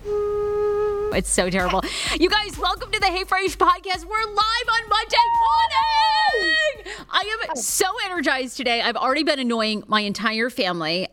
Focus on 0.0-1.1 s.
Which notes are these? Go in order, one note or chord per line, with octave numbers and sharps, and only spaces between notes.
G#4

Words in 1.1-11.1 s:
It's so terrible. You guys, welcome to the Hey Frase podcast. We're live on Monday morning. I am oh. so energized today. I've already been annoying my entire family.